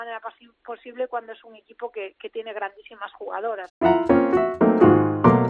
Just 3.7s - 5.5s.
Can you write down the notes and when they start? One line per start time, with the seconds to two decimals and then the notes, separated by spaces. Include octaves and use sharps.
3.81 E4 F4 E5 F#5 A#5
4.09 A#3 C4 C#4 F4
4.33 F#4 E5
4.61 F#3 A3 A#3 C4 D#4
4.80 G#2 D#3 F4 F#4 G#4
5.24 B2 F#3 A3 A#3 C6 D6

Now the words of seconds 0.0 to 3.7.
manera posi- posible cuando es un equipo que, que tiene grandísimas jugadoras.